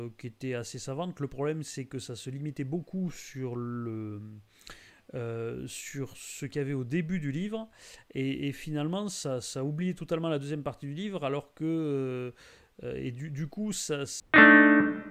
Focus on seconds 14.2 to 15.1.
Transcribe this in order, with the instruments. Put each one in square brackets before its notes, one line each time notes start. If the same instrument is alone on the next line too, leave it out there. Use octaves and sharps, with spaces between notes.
[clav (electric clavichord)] A3 D4 D#4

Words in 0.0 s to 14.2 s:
qui était assez savante. Le problème, c'est que ça se limitait beaucoup sur le euh, sur ce qu'il y avait au début du livre, et, finalement ça, ça oubliait totalement la deuxième partie du livre, alors que... Euh, et du, coup, ça,